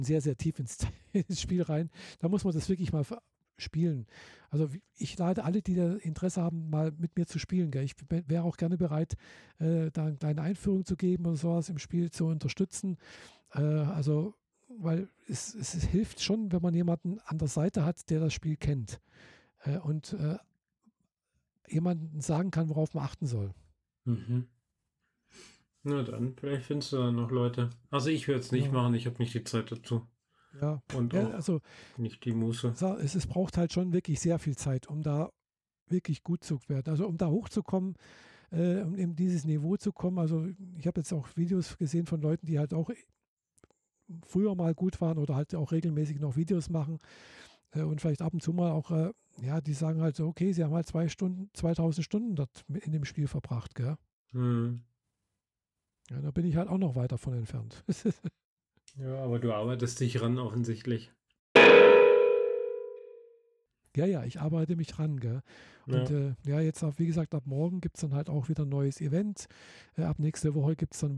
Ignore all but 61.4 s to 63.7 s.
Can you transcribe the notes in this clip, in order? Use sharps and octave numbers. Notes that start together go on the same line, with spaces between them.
G#4 A#4 B4 D5 E5